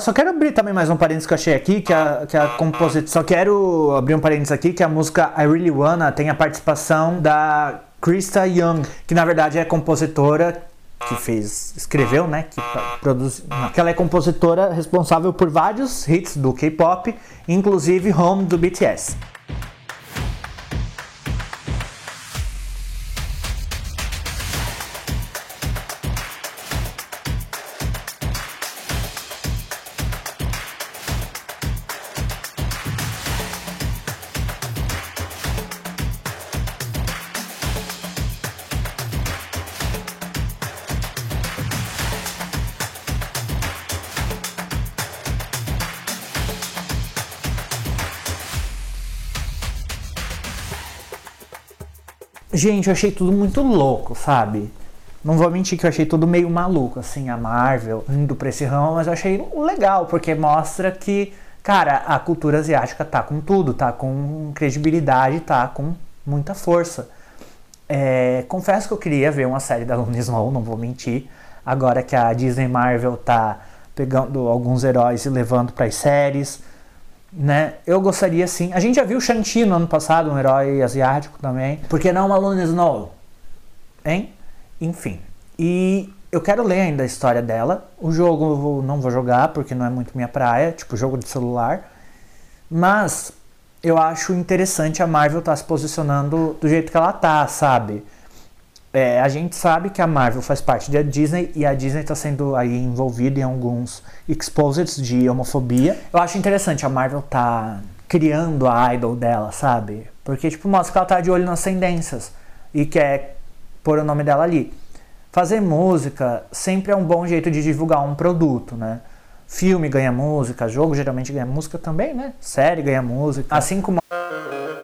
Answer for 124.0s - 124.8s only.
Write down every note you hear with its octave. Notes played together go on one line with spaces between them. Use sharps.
F3
D#3
C3
C#3
D#3